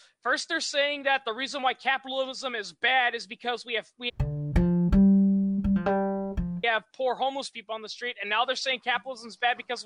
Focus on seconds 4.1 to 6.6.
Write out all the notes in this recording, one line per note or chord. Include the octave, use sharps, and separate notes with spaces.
D3
F3
G3
G3
F3
G3
F3